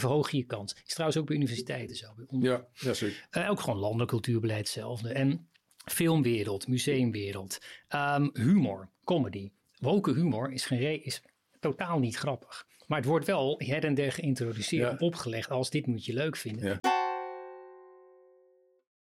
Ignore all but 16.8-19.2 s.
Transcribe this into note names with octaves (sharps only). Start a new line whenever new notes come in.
F#4 C5 G5 A5